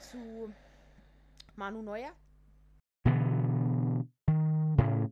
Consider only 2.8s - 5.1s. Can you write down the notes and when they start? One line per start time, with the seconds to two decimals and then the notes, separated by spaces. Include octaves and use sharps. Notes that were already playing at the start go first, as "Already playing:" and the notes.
3.05 B2 D3 E3 B3
4.28 D#3
4.78 A2 C#3